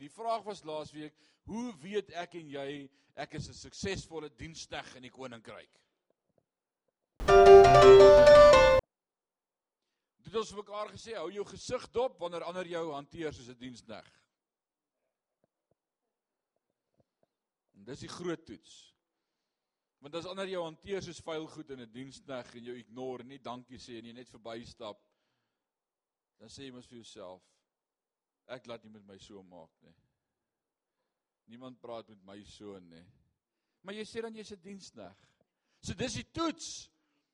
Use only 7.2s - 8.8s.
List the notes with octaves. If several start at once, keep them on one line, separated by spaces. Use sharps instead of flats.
G3 F5
G3 F5
C3 F5
D5
C3 E5
D4 D5
B3
D5
D4
D4 C5